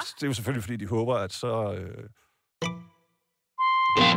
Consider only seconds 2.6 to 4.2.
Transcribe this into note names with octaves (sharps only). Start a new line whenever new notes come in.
E3 B5 D6
C6
A#1 E2 C3 G4 F5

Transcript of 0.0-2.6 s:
Altså, det er jo selvfølgelig, fordi de håber, at så øh,